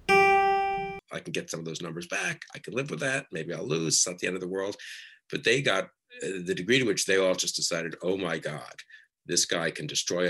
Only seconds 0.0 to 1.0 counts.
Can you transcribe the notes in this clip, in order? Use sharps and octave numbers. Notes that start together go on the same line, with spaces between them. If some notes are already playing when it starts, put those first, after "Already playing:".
G4